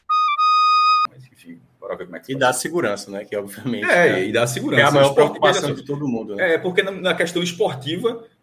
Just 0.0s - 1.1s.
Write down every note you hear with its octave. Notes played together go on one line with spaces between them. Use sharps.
D#6
D6
D#6